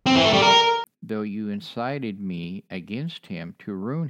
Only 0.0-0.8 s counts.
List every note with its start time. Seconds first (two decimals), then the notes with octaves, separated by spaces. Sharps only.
0.06 C4
0.15 E3
0.24 A3
0.33 G3
0.42 A#4